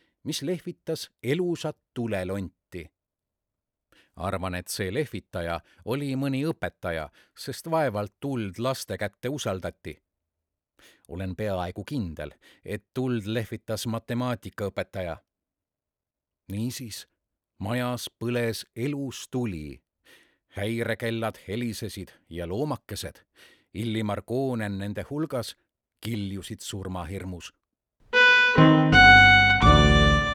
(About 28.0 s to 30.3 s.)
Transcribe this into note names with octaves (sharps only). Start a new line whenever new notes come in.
B4
D#3 C4
G1 F#5
A1 D2 D5 D6